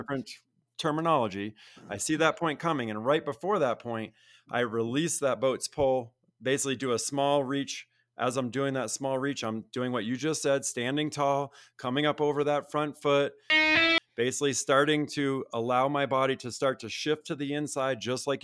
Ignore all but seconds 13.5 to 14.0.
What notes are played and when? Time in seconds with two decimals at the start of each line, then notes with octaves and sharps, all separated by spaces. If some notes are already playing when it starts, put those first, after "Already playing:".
Already playing: D#4
13.75 E4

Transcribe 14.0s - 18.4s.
basically starting to allow my body to start to shift to the inside, just like